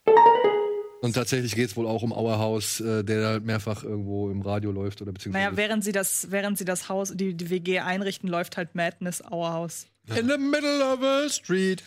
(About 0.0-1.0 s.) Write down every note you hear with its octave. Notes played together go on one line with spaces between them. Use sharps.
A4
A#5
A#4
B4
G#4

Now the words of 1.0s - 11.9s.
Und tatsächlich geht es wohl auch um Our House, äh, der halt mehrfach irgendwo im Radio läuft oder beziehungsweise. Naja, während sie das, während sie das Haus, die, die WG einrichten, läuft halt Madness Our House. In the middle of a street.